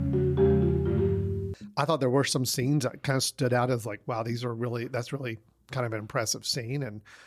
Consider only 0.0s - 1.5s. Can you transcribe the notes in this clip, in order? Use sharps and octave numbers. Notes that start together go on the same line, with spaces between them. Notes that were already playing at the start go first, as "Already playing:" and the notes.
Already playing: E2 C#3 F3 G#3 C#4
F#4
E2 C#3 F3 G#3 C#4 G4
F4
G2 D3 F3 A3 F4
G4